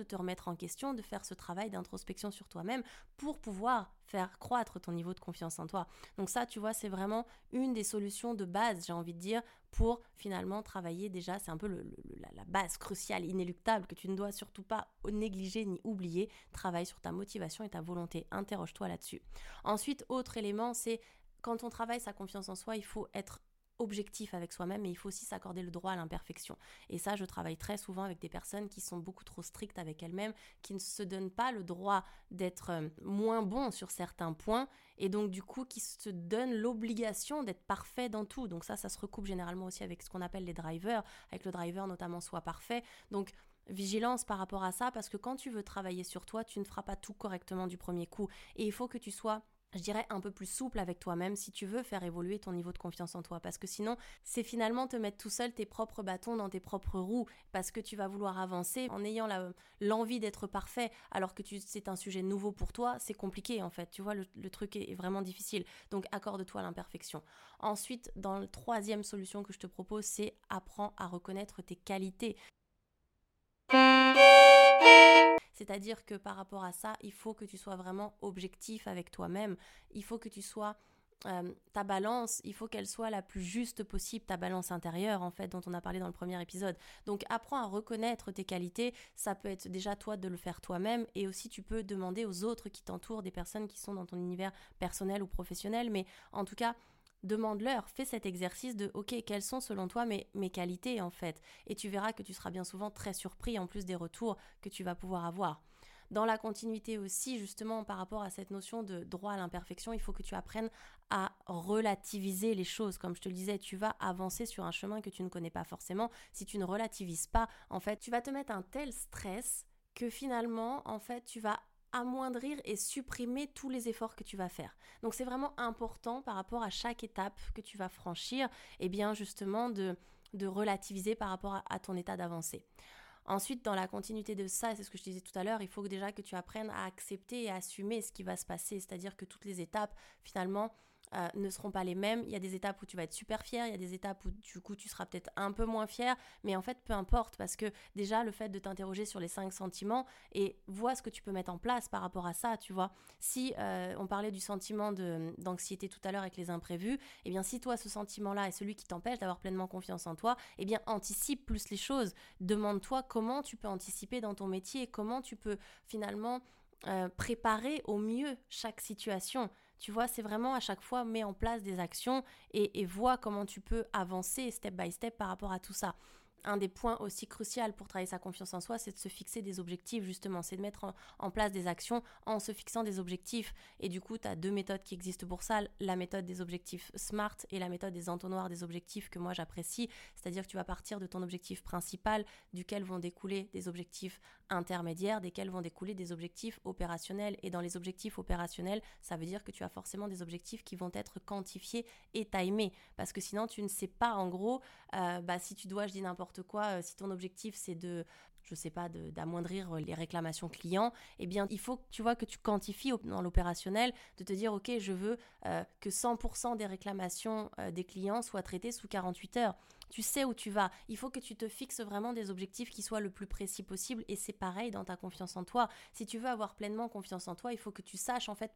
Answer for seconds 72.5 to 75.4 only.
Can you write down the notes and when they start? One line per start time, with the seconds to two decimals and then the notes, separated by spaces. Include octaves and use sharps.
73.71 C4
74.16 C#5 G5
74.81 E4 A#4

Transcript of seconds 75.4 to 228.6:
C'est-à-dire que par rapport à ça, il faut que tu sois vraiment objectif avec toi-même. Il faut que tu sois euh, ta balance, il faut qu'elle soit la plus juste possible, ta balance intérieure en fait, dont on a parlé dans le premier épisode. Donc apprends à reconnaître tes qualités, ça peut être déjà toi de le faire toi-même et aussi tu peux demander aux autres qui t'entourent, des personnes qui sont dans ton univers personnel ou professionnel, mais en tout cas demande-leur, fais cet exercice de OK, quelles sont selon toi mes, mes qualités en fait Et tu verras que tu seras bien souvent très surpris en plus des retours que tu vas pouvoir avoir. Dans la continuité aussi, justement, par rapport à cette notion de droit à l'imperfection, il faut que tu apprennes à relativiser les choses. Comme je te le disais, tu vas avancer sur un chemin que tu ne connais pas forcément. Si tu ne relativises pas, en fait, tu vas te mettre un tel stress que finalement, en fait, tu vas amoindrir et supprimer tous les efforts que tu vas faire. Donc c'est vraiment important par rapport à chaque étape que tu vas franchir, et eh bien justement de, de relativiser par rapport à ton état d'avancée. Ensuite, dans la continuité de ça, c'est ce que je disais tout à l'heure, il faut déjà que tu apprennes à accepter et à assumer ce qui va se passer. C'est-à-dire que toutes les étapes, finalement, euh, ne seront pas les mêmes. Il y a des étapes où tu vas être super fier, il y a des étapes où du coup tu seras peut-être un peu moins fier, mais en fait peu importe parce que déjà le fait de t'interroger sur les cinq sentiments et vois ce que tu peux mettre en place par rapport à ça, tu vois. Si euh, on parlait du sentiment d'anxiété tout à l'heure avec les imprévus, eh bien si toi ce sentiment-là est celui qui t'empêche d'avoir pleinement confiance en toi, eh bien anticipe plus les choses. Demande-toi comment tu peux anticiper dans ton métier comment tu peux finalement euh, préparer au mieux chaque situation. Tu vois, c'est vraiment à chaque fois mets en place des actions et, et vois comment tu peux avancer step by step par rapport à tout ça un des points aussi cruciaux pour travailler sa confiance en soi, c'est de se fixer des objectifs, justement. C'est de mettre en, place des actions en se fixant des objectifs. Et du coup, tu as deux méthodes qui existent pour ça. La méthode des objectifs SMART et la méthode des entonnoirs des objectifs que moi j'apprécie. C'est-à-dire que tu vas partir de ton objectif principal, duquel vont découler des objectifs intermédiaires, desquels vont découler des objectifs opérationnels. Et dans les objectifs opérationnels, ça veut dire que tu as forcément des objectifs qui vont être quantifiés et timés. Parce que sinon, tu ne sais pas, en gros, euh, bah, si tu dois, je dis n'importe quoi, euh, si ton objectif c'est de je sais pas, d'amoindrir les réclamations clients, eh bien, il faut, tu vois, que tu quantifies dans l'opérationnel, de te dire, OK, je veux euh, que 100% des réclamations euh, des clients soient traitées sous 48 heures. Tu sais où tu vas. Il faut que tu te fixes vraiment des objectifs qui soient le plus précis possible. Et c'est pareil dans ta confiance en toi. Si tu veux avoir pleinement confiance en toi, il faut que tu saches en fait